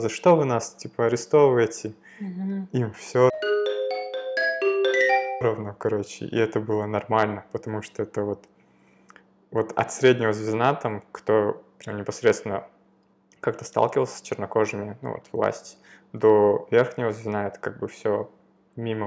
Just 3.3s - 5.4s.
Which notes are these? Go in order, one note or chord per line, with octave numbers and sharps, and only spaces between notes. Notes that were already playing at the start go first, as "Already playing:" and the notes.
Already playing: D#5
G#4 F#6
C5
F#5
C5
E5 G#6
G4
C5
B6
A#6
G5